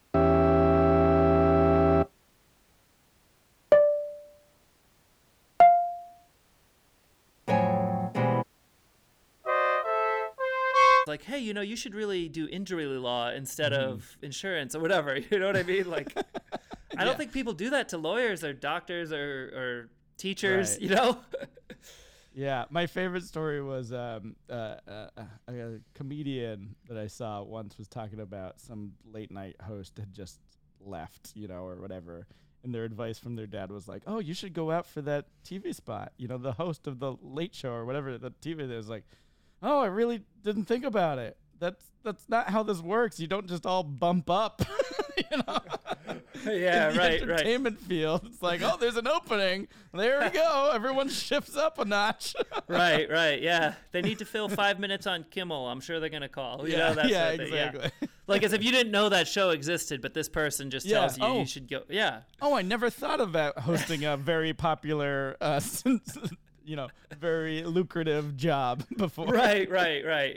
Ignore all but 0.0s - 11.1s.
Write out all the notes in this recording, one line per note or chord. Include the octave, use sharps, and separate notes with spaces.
E2 C#4 G4 E5
D5
F5
F2 A2 F#3 C#5 G5 G#5
B2 E3 G3 G#3 C4
F#4 C5 D5 D#5
A4 C5 E5
C5
C5 C#6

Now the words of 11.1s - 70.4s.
Like, hey, you know, you should really do injury law instead Mm-hmm. of insurance or whatever. You know what I mean? Like, I don't think people do that to lawyers or doctors or, or teachers. Right. You know? Yeah, my favorite story was um, uh, uh, uh, a comedian that I saw once was talking about some late night host had just left, you know, or whatever. And their advice from their dad was like, "Oh, you should go out for that TV spot." You know, the host of the Late Show or whatever the TV is like, "Oh, I really didn't think about it. That's that's not how this works. You don't just all bump up." you know? yeah, in the right, right. entertainment field. It's like, oh, there's an opening. There we go. Everyone shifts up a notch. right, right. Yeah, they need to fill five minutes on Kimmel. I'm sure they're gonna call. You Yeah, know, that yeah, of exactly. Like as if you didn't know that show existed, but this person just Yeah. tells you Oh. you should go. Yeah, oh, I never thought about hosting a very popular, uh, you know, very lucrative job before. right, right, right.